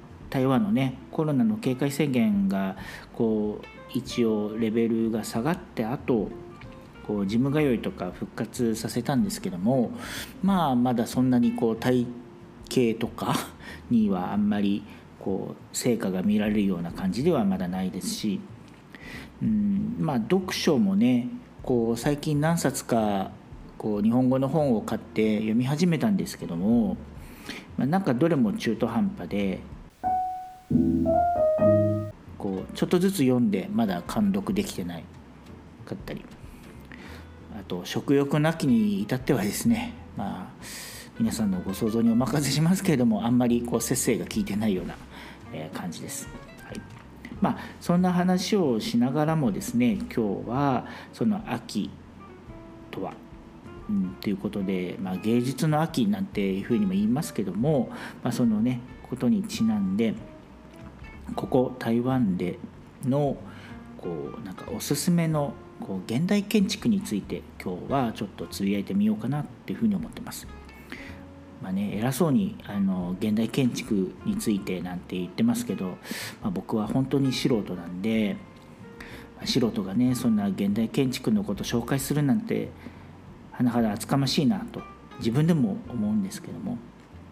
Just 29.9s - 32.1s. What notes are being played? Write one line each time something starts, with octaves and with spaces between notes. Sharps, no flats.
F#5
E2 C3 E3 A3
E5
F5
D#5
G#2 E3 G#3 D#5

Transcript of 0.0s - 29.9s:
台湾のねコロナの警戒宣言がこう一応レベルが下がってあとこうジム通いとか復活させたんですけどもまあまだそんなにこう体型とかにはあんまりこう成果が見られるような感じではまだないですし、うん、まあ読書もねこう最近何冊かこう日本語の本を買って読み始めたんですけども、まあ、なんかどれも中途半端で